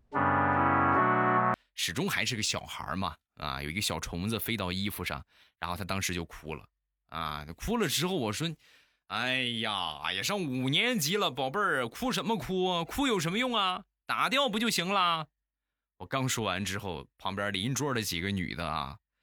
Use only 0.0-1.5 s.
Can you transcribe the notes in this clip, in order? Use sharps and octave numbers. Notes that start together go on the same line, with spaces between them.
F#2 C#3 G3 B3 D4
C#4 E4
B2 F#3 A3 D4 F#4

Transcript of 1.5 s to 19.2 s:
始终还是个小孩嘛，啊，有一个小虫子飞到衣服上，然后他当时就哭了，啊，哭了之后我说，哎呀，也上五年级了，宝贝儿，哭什么哭？哭有什么用啊？打掉不就行了？我刚说完之后，旁边邻桌的几个女的啊，